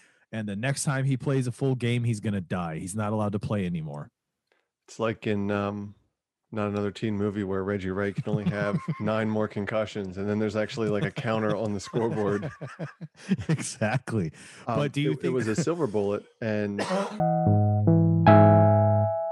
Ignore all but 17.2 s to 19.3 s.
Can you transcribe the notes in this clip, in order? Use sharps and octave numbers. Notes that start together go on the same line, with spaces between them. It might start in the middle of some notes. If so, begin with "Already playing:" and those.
Already playing: E3 D#5 F#5
G#2
E3
G#2 E5 G#5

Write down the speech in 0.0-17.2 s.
and the next time he plays a full game, he's gonna die. He's not allowed to play anymore. It's like in um, not another teen movie where Reggie Ray can only have nine more concussions, and then there's actually like a counter on the scoreboard. exactly. Um, But do you it, it was a silver bullet, and